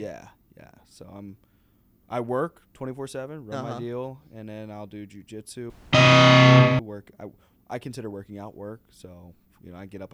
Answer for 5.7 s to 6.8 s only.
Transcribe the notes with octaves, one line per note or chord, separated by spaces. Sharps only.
C3 D#5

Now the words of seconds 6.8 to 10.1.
Work. I I consider working out work. So you know, I get up.